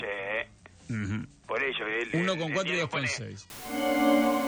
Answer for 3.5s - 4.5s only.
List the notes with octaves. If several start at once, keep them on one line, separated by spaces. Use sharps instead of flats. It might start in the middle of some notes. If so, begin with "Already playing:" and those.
A#3 C#4 D4 F#5 C6